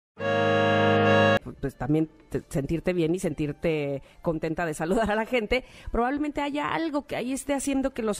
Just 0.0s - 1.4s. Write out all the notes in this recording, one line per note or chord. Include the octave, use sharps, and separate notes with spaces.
G#2 D#3 A#3 C#5
C#5